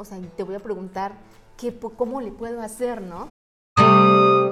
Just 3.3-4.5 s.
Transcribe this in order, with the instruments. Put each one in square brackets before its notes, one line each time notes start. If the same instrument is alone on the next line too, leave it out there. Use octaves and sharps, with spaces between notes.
[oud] C3 G3 A3 [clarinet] D#6